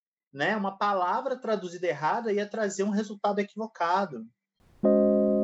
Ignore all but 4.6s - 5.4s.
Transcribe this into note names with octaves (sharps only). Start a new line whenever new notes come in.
G#3 C#4 F#4 C5 D#5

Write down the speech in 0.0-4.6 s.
Né? Uma palavra traduzida errada ia trazer um resultado equivocado.